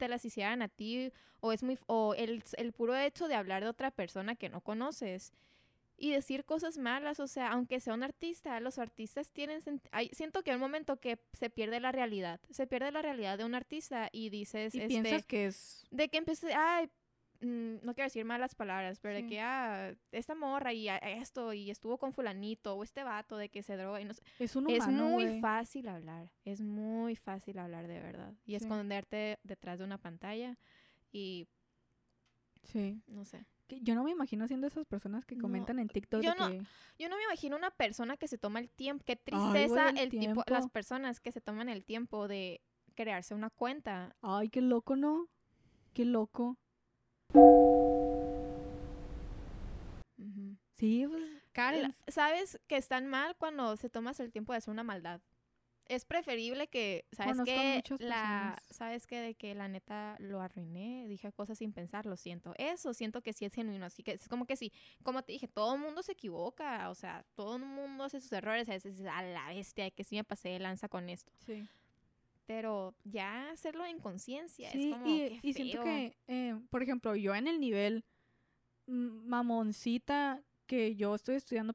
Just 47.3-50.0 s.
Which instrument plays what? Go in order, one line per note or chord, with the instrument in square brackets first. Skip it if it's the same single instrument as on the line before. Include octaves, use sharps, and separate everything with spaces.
[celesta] D4 B4 F5 F#5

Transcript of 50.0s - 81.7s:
Sí, pues... Karen. Sabes que están mal cuando se tomas el tiempo de hacer una maldad. Es preferible que, ¿sabes qué? La, personas. ¿Sabes qué? De que la neta lo arruiné, dije cosas sin pensar, lo siento. Eso siento que sí es genuino, así que es como que sí, como te dije, todo el mundo se equivoca, o sea, todo el mundo hace sus errores, a veces a la bestia, que sí me pasé de lanza con esto. Sí. Pero ya hacerlo en conciencia Sí, es como y, y siento que, eh, por ejemplo, yo en el nivel mamoncita, que yo estoy estudiando